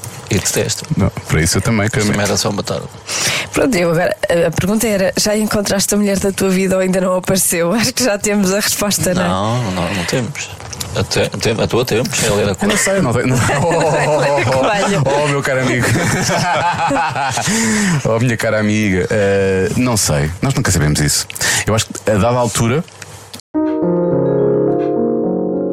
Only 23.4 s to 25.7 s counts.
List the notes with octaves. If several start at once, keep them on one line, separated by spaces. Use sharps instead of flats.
D#4 F#4
A#4
F3 C5
C5
G#4
C#3 A#4
G#4
G#3 F4
D#4
F4
A#3
F#3
C#4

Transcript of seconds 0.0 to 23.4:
E detesto. não, para isso eu também quero Também era só uma tarde. Pronto, eu agora a a pergunta era: já encontraste a mulher da tua vida ou ainda não apareceu? Acho que já temos a resposta, não é? Não, não, não temos. A, te, tem- a tua temos, a Helena Eu Coelho. não sei, não tenho. Não. Coelho. Oh, oh, meu caro amigo. oh, minha cara amiga. Eh, não sei, nós nunca sabemos isso. Eu acho que a dada altura.